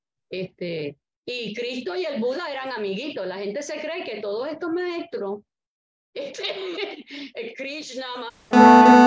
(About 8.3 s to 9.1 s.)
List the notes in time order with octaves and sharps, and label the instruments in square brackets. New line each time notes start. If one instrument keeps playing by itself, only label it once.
[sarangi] A3 [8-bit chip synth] B3
[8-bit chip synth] B3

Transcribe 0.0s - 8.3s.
Este, y Cristo y el Buda eran amiguitos. La gente se cree que todos estos maestros, este, Krishna,